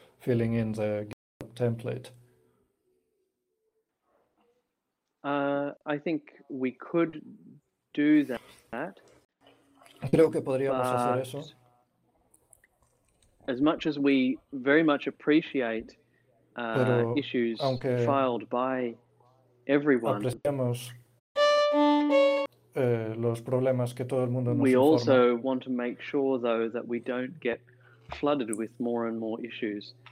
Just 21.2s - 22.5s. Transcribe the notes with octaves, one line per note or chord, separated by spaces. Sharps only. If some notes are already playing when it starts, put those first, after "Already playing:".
D5
D4
C#5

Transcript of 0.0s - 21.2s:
filling in the GitHub template? Uh, I think we could do that. Creo que podríamos hacer eso. As much as we very much appreciate uh, Pero, issues filed by everyone, apreciamos